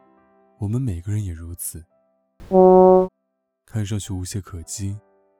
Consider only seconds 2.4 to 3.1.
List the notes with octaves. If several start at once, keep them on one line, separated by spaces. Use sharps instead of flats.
F#3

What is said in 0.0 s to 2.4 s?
我们每个人也如此，